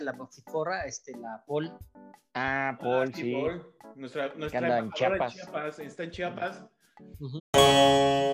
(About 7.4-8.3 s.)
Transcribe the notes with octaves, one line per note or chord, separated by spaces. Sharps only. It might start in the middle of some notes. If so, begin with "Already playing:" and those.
C#3 C#6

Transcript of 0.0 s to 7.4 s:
de la Boxiforra, este, la Paul. Ah, Paul, Ah, sí. Paul. Nuestra, nuestra anda en Chiapas. Está en Chiapas.